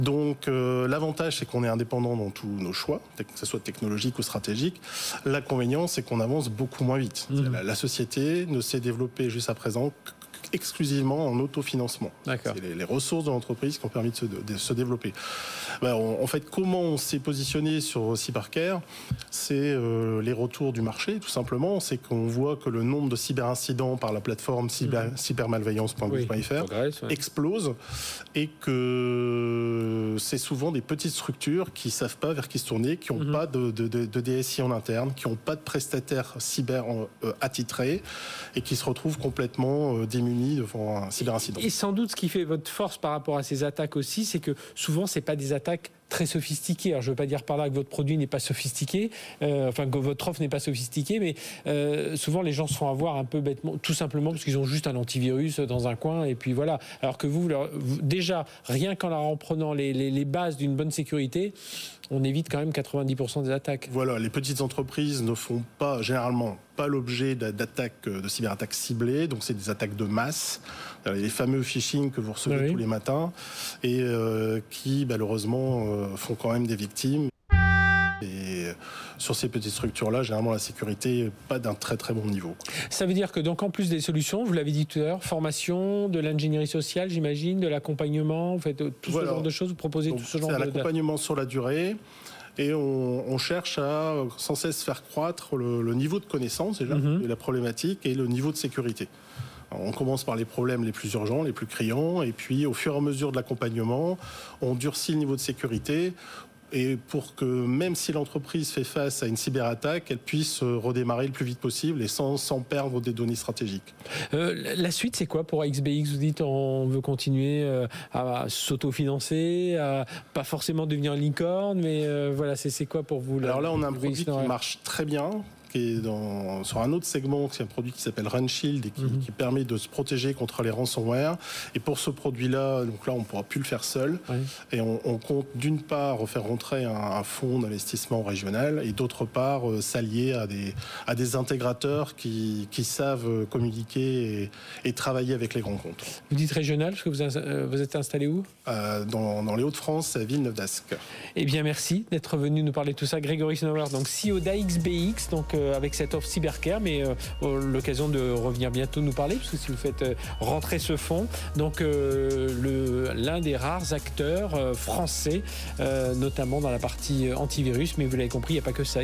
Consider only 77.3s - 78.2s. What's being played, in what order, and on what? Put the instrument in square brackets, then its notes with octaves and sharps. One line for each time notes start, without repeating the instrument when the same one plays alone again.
[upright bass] F2 [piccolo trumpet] G4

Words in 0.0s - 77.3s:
Donc, euh, l'avantage, c'est qu'on est indépendant dans tous nos choix, que ce soit technologique ou stratégique. L'inconvénient, c'est qu'on avance beaucoup moins vite. Mmh. La, la société ne s'est développée jusqu'à présent exclusivement en autofinancement. C'est les, ressources de l'entreprise qui ont permis de se, développer. Ben, en fait, comment on s'est positionné sur Cybercare C'est euh, les retours du marché, tout simplement. C'est qu'on voit que le nombre de cyberincidents par la plateforme cyber, mhm. cybermalveillance.gouv.fr explose et que c'est souvent des petites structures qui savent pas vers qui se tourner, qui n'ont mhm. pas de, DSI en interne, qui n'ont pas de prestataires cyber euh, attitrés et qui se retrouvent complètement euh, démunis devant un cyberincident. Et sans doute ce qui fait votre force par rapport à ces attaques aussi, c'est que souvent c'est pas des attaques très sophistiqué. Alors, je ne veux pas dire par là que votre produit n'est pas sophistiqué, euh, enfin que votre offre n'est pas sophistiquée, mais euh, souvent les gens se font avoir un peu bêtement, tout simplement parce qu'ils ont juste un antivirus dans un coin et puis voilà. Alors que vous, déjà, rien qu'en leur en prenant les, les bases d'une bonne sécurité, on évite quand même 90% des attaques. Voilà, les petites entreprises ne font pas généralement pas l'objet d'attaques de cyberattaques ciblées, donc c'est des attaques de masse, les fameux phishing que vous recevez tous les matins et euh, qui malheureusement euh, font quand même des victimes.